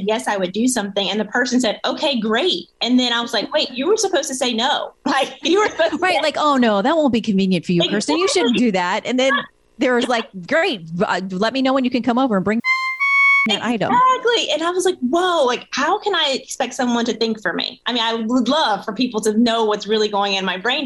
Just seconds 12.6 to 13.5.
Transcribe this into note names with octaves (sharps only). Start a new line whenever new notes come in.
C6
C#6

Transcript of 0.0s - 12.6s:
yes, I would do something, and the person said, "Okay, great," and then I was like, "Wait, you were supposed to say no, like you were supposed right say- like oh no that won't be convenient for you kirsten you shouldn't do that and then there was like great uh, let me know when you can come over and bring